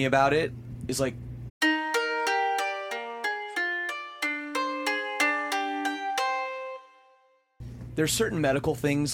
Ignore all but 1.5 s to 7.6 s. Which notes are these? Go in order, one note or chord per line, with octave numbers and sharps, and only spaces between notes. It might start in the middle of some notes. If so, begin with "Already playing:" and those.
D#4
A#4
G4
D5
A#3
G#4
F4
D5
D4
C5
G#4
D4
G4
G5
C5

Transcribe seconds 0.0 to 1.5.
about it is like,